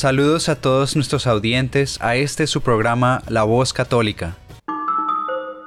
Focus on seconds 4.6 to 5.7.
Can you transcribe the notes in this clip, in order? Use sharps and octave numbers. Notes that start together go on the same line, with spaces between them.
D#4 D6
E6
D#4
D#6
C5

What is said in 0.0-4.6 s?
Saludos a todos nuestros audientes a este su programa La Voz Católica,